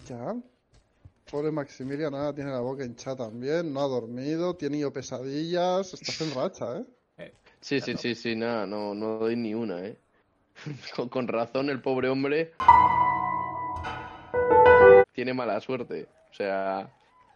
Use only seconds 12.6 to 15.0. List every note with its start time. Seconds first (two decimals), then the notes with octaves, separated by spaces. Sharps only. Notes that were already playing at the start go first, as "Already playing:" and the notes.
Already playing: C6
12.68 B5
14.34 B4
14.51 A4
14.66 B4
14.81 G4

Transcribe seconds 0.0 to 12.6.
ya. Pobre Maximilian ahora tiene la boca hinchada también, no ha dormido, tiene yo pesadillas, estás en racha, ¿eh? Eh, Sí, sí, sí, sí, nada, no, no doy ni una, ¿eh? Con, con razón el pobre hombre